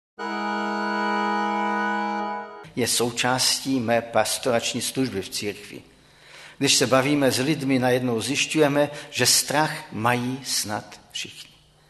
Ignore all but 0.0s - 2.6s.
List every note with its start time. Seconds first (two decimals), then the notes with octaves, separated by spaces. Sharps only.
0.19 G#3 E4 G#4 A#4 F#5 F#6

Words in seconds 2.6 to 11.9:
je součástí mé pastorační služby v církvi. Když se bavíme s lidmi, najednou zjišťujeme, že strach mají snad všichni.